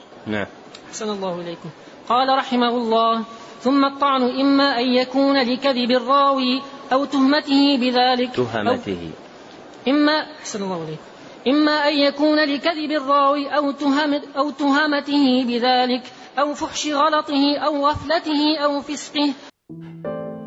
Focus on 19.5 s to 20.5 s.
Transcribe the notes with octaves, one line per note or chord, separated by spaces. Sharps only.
E3
A3 C4 C5 D5